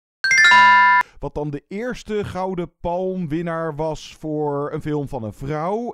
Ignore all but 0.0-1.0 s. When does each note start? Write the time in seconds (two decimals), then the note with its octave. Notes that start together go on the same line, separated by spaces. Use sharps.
0.24 G6
0.31 C7
0.38 A6
0.44 F6
0.51 B5